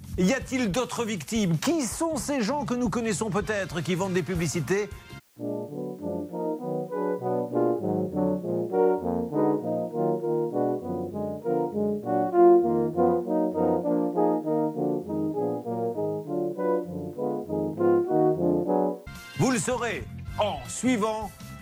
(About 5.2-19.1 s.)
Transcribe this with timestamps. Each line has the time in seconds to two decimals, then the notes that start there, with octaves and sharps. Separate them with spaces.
5.39 A#2 G#3 D4
5.69 D3 F#3 B3
5.98 F#2 F3 G#3 D4
6.29 F3 A#3 D#4 A#4
6.59 D#3 F#3 B3
6.89 F#3 D4 G#4 B4
7.20 B2 F#3 B3 D4
7.50 B2 A#3 D4 F4 G#4
7.80 G#2 D#3 F#3
8.10 F2 D3 F#3 D4
8.40 A#2 F3 G#3
8.70 F#3 D4 F#4 A#4
9.01 F2 F3 A#3
9.31 D3 G#3 D#4 F#4 B4
9.61 A#2 F3 A#3 D#4
9.91 D#3 F#3 A#3 F4 A#4
10.21 D#3 A#3 F4 A#4
10.51 B2 G#3 D4 F#4 B4
10.82 F#2 D3 F3 B3
11.12 F#2 D3 G#3
11.42 D3 F3 B3 F4 A#4
11.72 F#2 D3 G#3
12.02 A#2 F#3 D4 F#4
12.33 F#3 A#3 F4
12.63 F2 D#3 A#3 F4
12.93 F#2 F3 B3 F4
13.23 F#3 A#3 D#4
13.53 F#2 F3 B3 D#4 A#4
13.84 F3 A#3 D4
14.14 F3 A#3 D#4 G#4
14.44 D#3 A#3 D#4 A#4
14.74 D3 F3 A#3 D4 F#4
15.04 F2 D#3 G#3 D#4
15.34 A#2 F3 B3 D4 G#4
15.64 A#2 F#3 A#3
15.95 G#2 D#3 G#3 D#4 G#4
16.25 D3 F#3 D4 F4
16.55 F#3 D4 F4 B4
16.85 F#2 D3 F3
17.15 D3 G#3 B3 F4 B4
17.45 F2 D#3 G#3 D#4 G#4
17.75 G#2 F3 B3 F4
18.05 D#3 A#3 D#4 F#4
18.36 F2 D3 F3 G#3 D4
18.66 F#3 B3 D4 G#4 B4